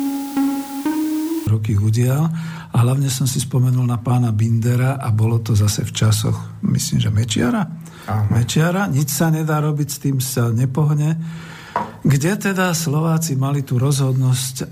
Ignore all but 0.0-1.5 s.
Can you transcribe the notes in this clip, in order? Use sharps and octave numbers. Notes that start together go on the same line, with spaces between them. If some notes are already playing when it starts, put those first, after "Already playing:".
Already playing: C#4
C#4
D#4
E4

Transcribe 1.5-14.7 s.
roky udial. A hlavne som si spomenul na pána Bindera a bolo to zase v časoch, myslím, že Mečiara. Aha. Mečiara, nič sa nedá robiť, s tým sa nepohne. Kde teda Slováci mali tú rozhodnosť